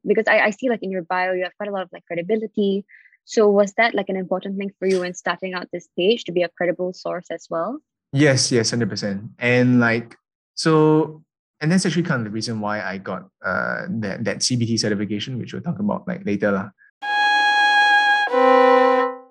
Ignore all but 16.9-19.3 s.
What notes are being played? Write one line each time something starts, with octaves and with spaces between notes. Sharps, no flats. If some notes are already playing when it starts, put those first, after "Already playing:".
G#5
C4 B4